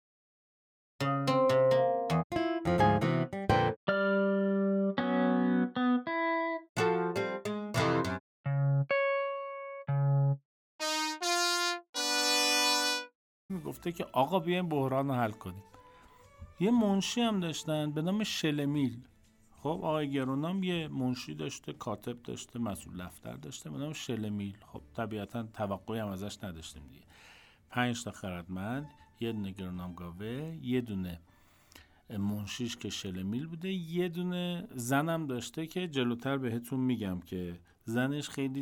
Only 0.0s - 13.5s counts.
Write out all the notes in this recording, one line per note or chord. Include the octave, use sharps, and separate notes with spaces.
C#3
C4
C3
A#3
E2
E4 F4
F2 F3
D2 G#2 F3 F4 G#4 G#5
C3 E3 B3 F#4
G3
F2 A#2 D3 B4 C5 G5
G3 D5 F6
F#3 B3 C#4
B3
E4
F3 F#4 A4
G3 C4
G#3
F2 C3 E3
F#2
C#3
C#5
C#3
D#4
F4
B3 D4 B4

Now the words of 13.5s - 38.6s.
می‌گفته که آقا بیاین بحران رو حل کنیم. یه منشی هم داشتن به نام شلمیل. خب آقای گرونام یه منشی داشته کاتب داشته مسئول دفتر داشته به نام شلمیل. خب طبیعتا توقعی هم ازش نداشتیم دیگه. پنج تا خردمند یه دونه گرونام گاوه یه دونه منشیش که شلمیل بوده یه دونه زنم داشته که جلوتر بهتون میگم که زنش خیلی